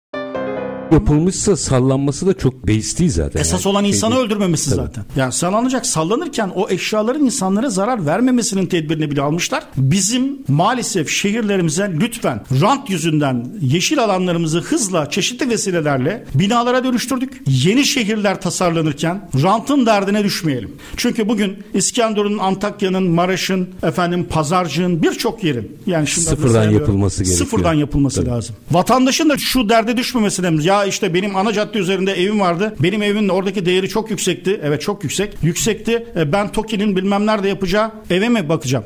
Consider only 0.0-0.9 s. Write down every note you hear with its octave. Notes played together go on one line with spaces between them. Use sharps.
C3 D5
C2 C5
G#4
C2 B4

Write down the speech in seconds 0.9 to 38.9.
yapılmışsa sallanması da çok beis değil zaten. Esas yani. olan Şey insanı değil. öldürmemesi Tabii. zaten. Yani sallanacak sallanırken o eşyaların insanlara zarar vermemesinin tedbirini bile almışlar. Bizim maalesef şehirlerimize lütfen rant yüzünden yeşil alanlarımızı hızla çeşitli vesilelerle binalara dönüştürdük. Yeni şehirler tasarlanırken rantın derdine düşmeyelim. Çünkü bugün İskenderun'un, Antakya'nın, Maraş'ın, efendim Pazarcık'ın birçok yerin yani şimdi Sıfırdan yapılması gerekiyor. Sıfırdan yapılması Tabii. lazım. Vatandaşın da şu derde düşmemesi lazım. Ya işte benim ana cadde üzerinde evim vardı. Benim evimin oradaki değeri çok yüksekti. Evet çok yüksek. Yüksekti. E, ben TOKİ'nin bilmem nerede yapacağı eve mi bakacağım?